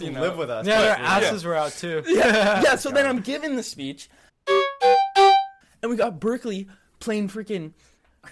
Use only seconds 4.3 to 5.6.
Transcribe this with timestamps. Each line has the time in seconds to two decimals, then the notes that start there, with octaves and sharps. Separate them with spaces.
4.48 G4 C#5
4.82 B4 G5
5.16 G4 G5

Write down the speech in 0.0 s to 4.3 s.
You, know? live with us. Yeah, their yeah. asses were out too. yeah, yeah. So then I'm giving the speech,